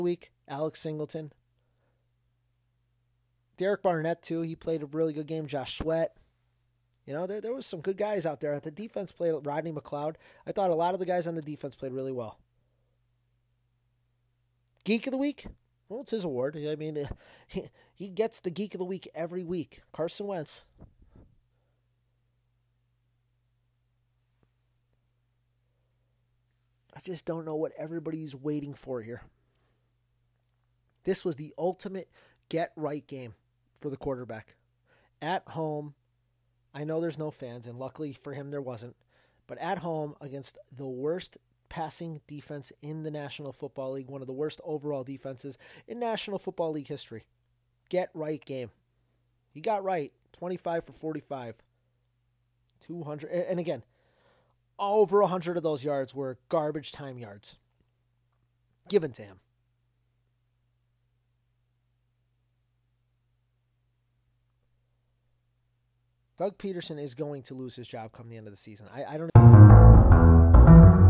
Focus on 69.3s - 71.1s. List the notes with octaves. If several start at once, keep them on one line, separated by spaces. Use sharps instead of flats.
A#2
G#2
A1
E1
E2
A#1
E3
F#2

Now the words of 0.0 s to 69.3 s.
the week, Alex Singleton. Derek Barnett, too. He played a really good game. Josh Sweat. You know, there, there was some good guys out there. At the defense played Rodney McLeod. I thought a lot of the guys on the defense played really well. Geek of the week? Well, it's his award. I mean, he, he gets the Geek of the Week every week. Carson Wentz. I just don't know what everybody's waiting for here. This was the ultimate get right game for the quarterback. At home, I know there's no fans, and luckily for him, there wasn't, but at home against the worst passing defense in the National Football League, one of the worst overall defenses in National Football League history. Get right game. He got right 25 for 45. 200. And again, over 100 of those yards were garbage time yards given to him. Doug Pederson is going to lose his job come the end of the season. I, I don't